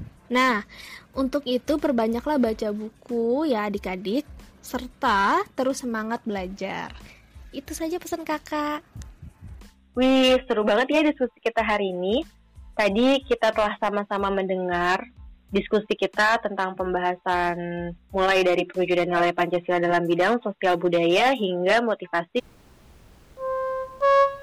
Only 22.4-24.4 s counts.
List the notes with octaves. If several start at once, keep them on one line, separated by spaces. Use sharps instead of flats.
C5
C#5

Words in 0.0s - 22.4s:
Nah, untuk itu perbanyaklah baca buku ya adik-adik, serta terus semangat belajar. Itu saja pesan kakak. Wih, seru banget ya diskusi kita hari ini. Tadi kita telah sama-sama mendengar diskusi kita tentang pembahasan mulai dari pewujudan nilai Pancasila dalam bidang sosial budaya hingga motivasi